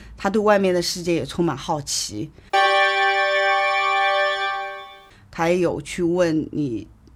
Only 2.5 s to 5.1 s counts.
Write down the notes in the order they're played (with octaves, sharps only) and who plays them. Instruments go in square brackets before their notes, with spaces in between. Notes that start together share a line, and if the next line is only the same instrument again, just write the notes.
[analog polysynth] G4 D5 G5 C#6 A6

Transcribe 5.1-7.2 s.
他也有去问你